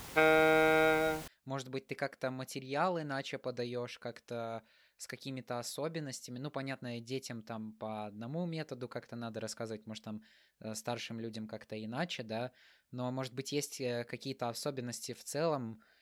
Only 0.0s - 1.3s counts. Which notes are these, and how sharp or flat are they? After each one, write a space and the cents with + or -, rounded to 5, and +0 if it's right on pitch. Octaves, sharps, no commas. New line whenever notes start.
D#3 +25